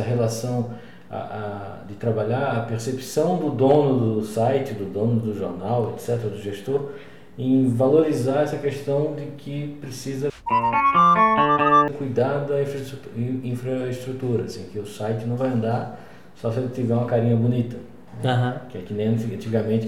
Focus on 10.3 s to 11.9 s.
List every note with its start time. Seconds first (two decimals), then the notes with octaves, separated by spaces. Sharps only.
10.47 A#5
10.51 A#2 B5
10.62 A#5
10.73 C#4 A5
10.83 C#6
10.94 F3 D6
11.16 A3 C#6
11.38 D3 C#6
11.48 D6
11.59 D3 D6
11.65 D#6
11.71 D6